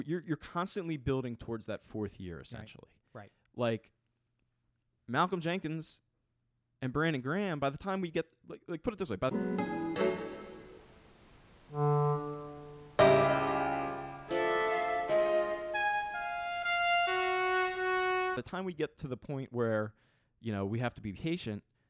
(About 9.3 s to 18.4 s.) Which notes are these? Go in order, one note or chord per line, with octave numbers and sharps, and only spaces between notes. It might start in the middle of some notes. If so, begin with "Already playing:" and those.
F#3 G#3 B3
E3 D4 G#4
E3 F#3 A3
D3
C#2 G3 E4 G4 D#5 B5 D6
F3 D4 A4 E5
F5
G#3 F4 D#5
G#5
F5
F5
F#4
F#4